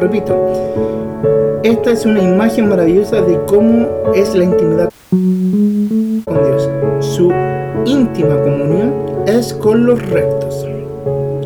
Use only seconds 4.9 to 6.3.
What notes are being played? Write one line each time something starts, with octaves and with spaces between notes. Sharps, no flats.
F#3
G#3
A3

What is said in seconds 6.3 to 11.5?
con Dios. Su íntima comunión es con los rectos.